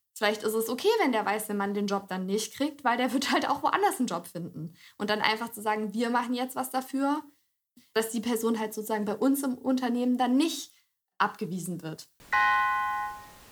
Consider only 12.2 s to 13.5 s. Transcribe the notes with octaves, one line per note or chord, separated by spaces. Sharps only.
G#5 C6 F#6 A#6 B6